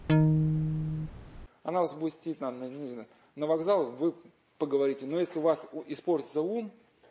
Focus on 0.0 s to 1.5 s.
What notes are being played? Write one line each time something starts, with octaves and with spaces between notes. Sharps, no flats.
D#3